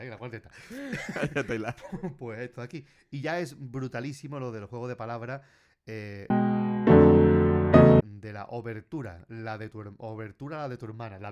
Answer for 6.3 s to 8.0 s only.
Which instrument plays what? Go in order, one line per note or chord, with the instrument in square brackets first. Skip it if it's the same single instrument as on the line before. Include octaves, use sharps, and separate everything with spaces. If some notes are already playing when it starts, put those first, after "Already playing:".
Already playing: [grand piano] B2 G#3 G5
F2 D3 F#3 A3
E2 C#3 F#3 A3 D#5